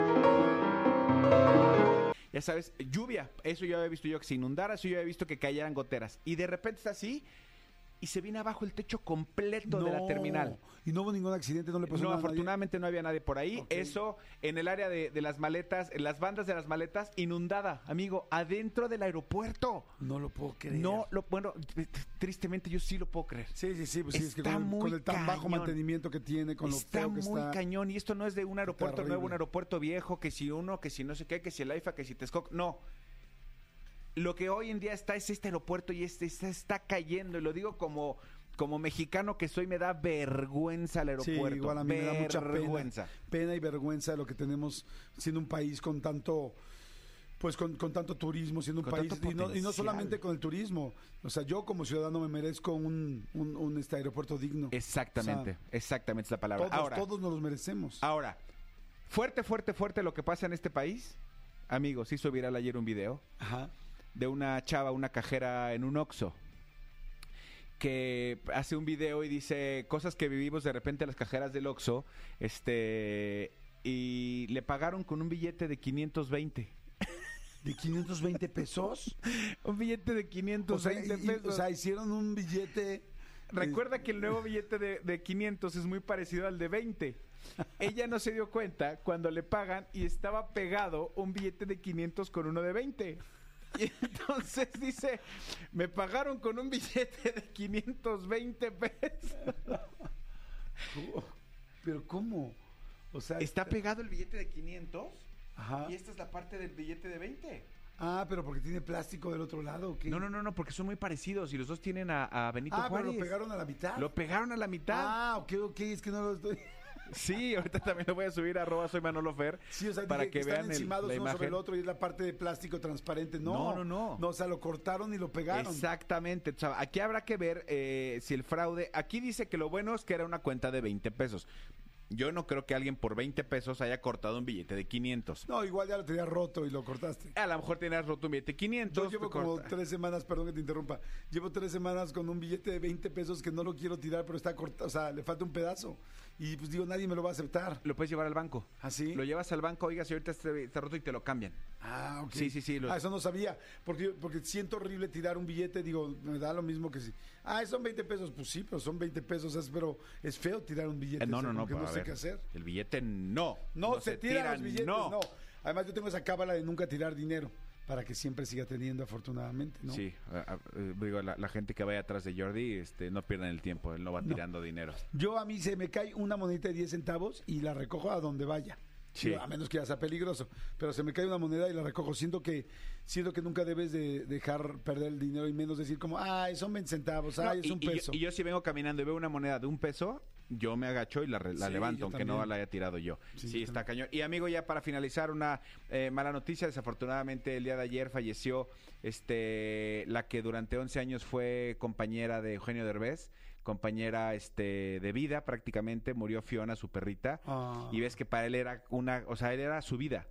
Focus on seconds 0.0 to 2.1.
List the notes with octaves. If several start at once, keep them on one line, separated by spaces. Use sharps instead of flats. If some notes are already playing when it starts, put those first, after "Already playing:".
Already playing: E3 G#4
A#4
C4
A#4 C#5
E3
G3
C4
C3
C#5
C3 C5 E5
A#4 C#5
E3
A#4
G#3 G#4
A#4